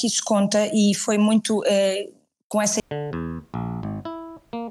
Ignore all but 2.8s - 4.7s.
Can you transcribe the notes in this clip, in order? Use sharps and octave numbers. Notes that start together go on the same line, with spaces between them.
D3
E2
A#1
G#1
E4
A#3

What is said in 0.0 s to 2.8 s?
que isso conta e foi muito. Eh, com essa